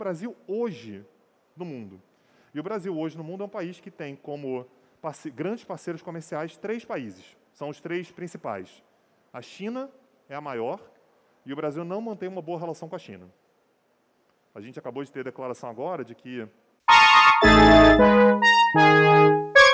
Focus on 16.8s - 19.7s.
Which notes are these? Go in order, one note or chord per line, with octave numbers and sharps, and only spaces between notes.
A5 A#5 C6 C#6 D#6 F6
A1 A3 D#4 G#4 E5 A6
G#3 B4
A#5
D#3 G#4 G#5
C5 C#5 C#6 D6 G#6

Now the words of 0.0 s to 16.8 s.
Brasil hoje no mundo? E o Brasil hoje no mundo é um país que tem como parce grandes parceiros comerciais três países. São os três principais. A China é a maior e o Brasil não mantém uma boa relação com a China. A gente acabou de ter declaração agora de que